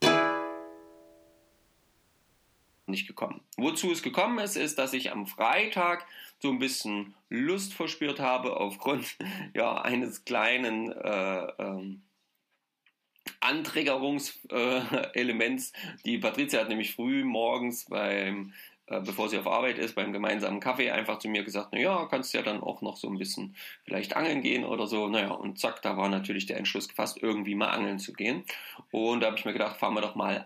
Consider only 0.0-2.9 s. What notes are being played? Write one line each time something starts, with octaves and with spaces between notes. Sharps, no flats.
E4 G#4 B4 D5